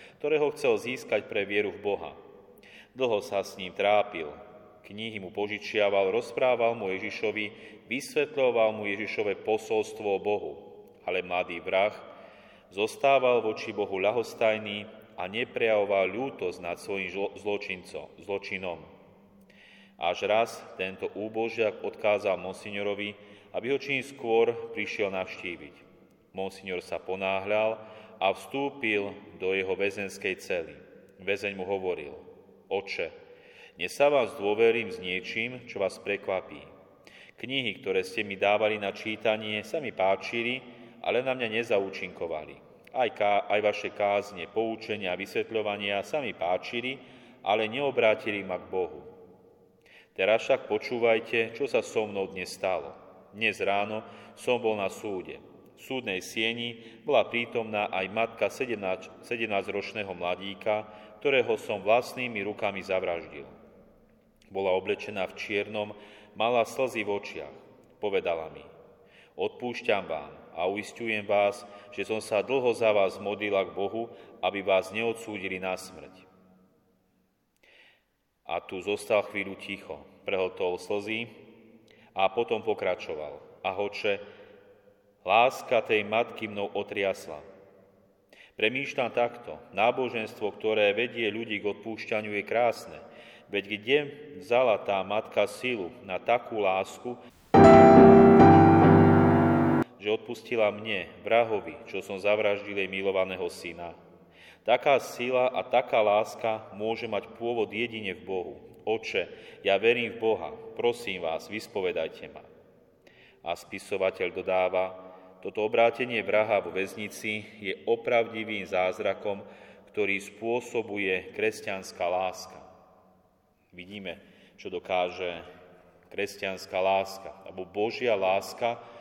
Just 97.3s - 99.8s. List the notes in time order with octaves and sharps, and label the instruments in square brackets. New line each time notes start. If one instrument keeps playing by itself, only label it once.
[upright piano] G#1 G2 E3 G3 A#3 G5
E5
G5
G#1 G2 E3 G3 A#3
G1 G2 E3 G5
G1 G2 E3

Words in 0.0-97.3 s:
ktorého chcel získať pre vieru v Boha. Dlho sa s ním trápil, knihy mu požičiaval, rozprával mu Ježišovi, vysvetľoval mu Ježišové posolstvo o Bohu. Ale mladý vrah zostával voči Bohu ľahostajný a neprejavoval ľútosť nad svojim zločinom. Až raz tento úbožiak odkázal monsignorovi, aby ho čím skôr prišiel navštíviť. Monsignor sa ponáhľal a vstúpil do jeho väzenskej cely. Väzeň mu hovoril, oče, Dnes sa vás dôverím s niečím, čo vás prekvapí. Knihy, ktoré ste mi dávali na čítanie, sa mi páčili, ale na mňa nezaučinkovali. Aj, ká, aj vaše kázne, poučenia vysvetľovania sa mi páčili, ale neobrátili ma k Bohu. Teraz však počúvajte, čo sa so mnou dnes stalo. Dnes ráno som bol na súde. V súdnej sieni bola prítomná aj matka 17-ročného mladíka, ktorého som vlastnými rukami zavraždil. Bola oblečená v čiernom, mala slzy v očiach. Povedala mi, odpúšťam vám a uistujem vás, že som sa dlho za vás modlila k Bohu, aby vás neodsúdili na smrť. A tu zostal chvíľu ticho, prehotol slzy a potom pokračoval. A hoče, láska tej matky mnou otriasla. Premýšľam takto. Náboženstvo, ktoré vedie ľudí k odpúšťaniu, je krásne. Veď kde vzala tá matka silu na takú lásku,